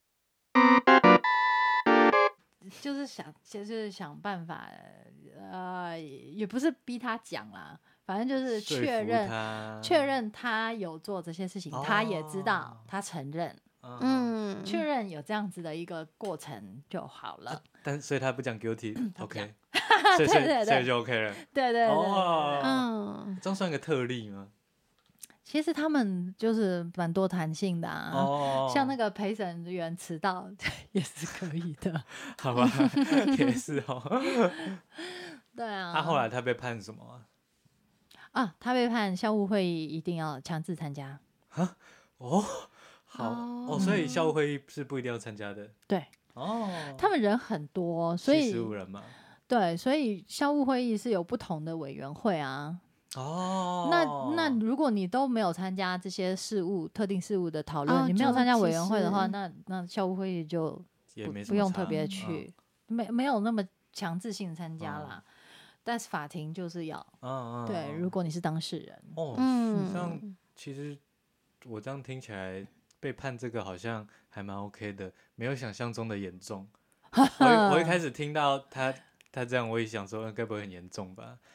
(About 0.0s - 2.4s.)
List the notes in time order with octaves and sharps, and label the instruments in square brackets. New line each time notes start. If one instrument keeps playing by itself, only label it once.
[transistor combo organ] B3 C4 A#5 D6
C4 F#4 G4 C5 F5 G#5
F#3 A#3 D4 F4 B4 D5
A5 B5
A#3 D4 F4 G4 A4
G#4 C5 D5